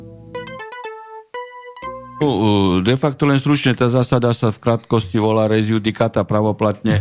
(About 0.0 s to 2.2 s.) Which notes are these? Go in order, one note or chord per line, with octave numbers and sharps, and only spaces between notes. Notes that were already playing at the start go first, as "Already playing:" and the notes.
Already playing: B1 A2 E3
B4 B5
C5 C6
A4 A5
B4 B5
A4 A5
B4 B5
B5
B1 B2 C5 C6